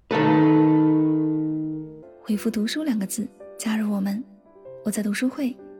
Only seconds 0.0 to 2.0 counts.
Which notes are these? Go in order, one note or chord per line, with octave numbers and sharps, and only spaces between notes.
D#3 A3 A4 B4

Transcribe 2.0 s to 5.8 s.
回复“读书”两个字，加入我们，我在读书会